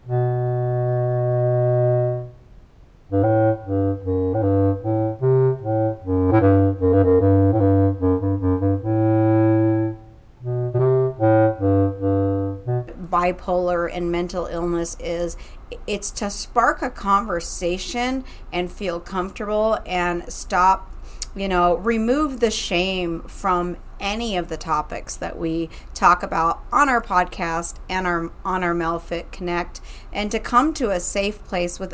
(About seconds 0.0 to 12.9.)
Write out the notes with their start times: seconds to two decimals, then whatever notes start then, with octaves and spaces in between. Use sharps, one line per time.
0.05 B2
3.12 G2
3.23 A2
3.64 G2
4.03 F#2
4.34 A2
4.43 G2
4.83 A2
5.22 C3
5.62 A2
6.02 F#2
6.32 A2
6.41 G2
6.81 F#2
6.93 G2
7.04 F#2
7.21 G2
7.53 A2
7.61 G2
8.01 F#2
8.21 G2
8.41 F#2
8.60 G2
8.80 A2
10.39 B2
10.74 B2
10.79 C3
11.19 A2
11.58 G2
11.98 G2
12.67 B2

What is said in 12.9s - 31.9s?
bipolar and mental illness is it's to spark a conversation and feel comfortable and stop, you know, remove the shame from any of the topics that we talk about on our podcast and our on our Melfit Connect and to come to a safe place with